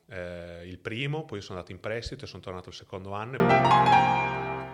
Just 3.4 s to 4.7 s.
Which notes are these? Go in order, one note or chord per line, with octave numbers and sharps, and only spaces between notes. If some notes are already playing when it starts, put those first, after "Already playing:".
Already playing: C2 C3 F3 A#3
E5 G5
A#5
G#5 C6
G#5
G5 A#5